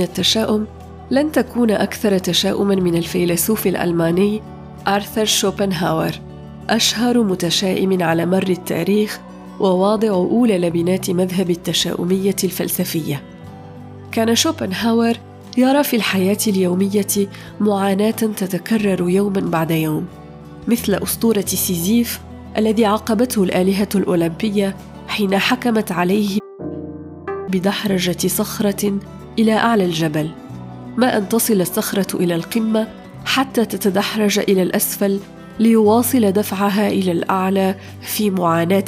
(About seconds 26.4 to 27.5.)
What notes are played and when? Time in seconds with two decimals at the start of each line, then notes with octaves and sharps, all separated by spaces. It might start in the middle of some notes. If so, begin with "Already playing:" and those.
Already playing: G4
26.59 F2 D3 F3 A#3 D#4
27.28 G4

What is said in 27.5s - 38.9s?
بدحرجة صخرة إلى أعلى الجبل. ما أن تصل الصخرة إلى القمة حتى تتدحرج إلى الأسفل ليواصل دفعها إلى الأعلى في معاناة